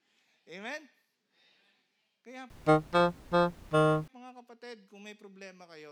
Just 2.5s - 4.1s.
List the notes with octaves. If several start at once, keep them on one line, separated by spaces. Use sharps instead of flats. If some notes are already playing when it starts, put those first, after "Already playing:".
D#3
F3
F3
D#3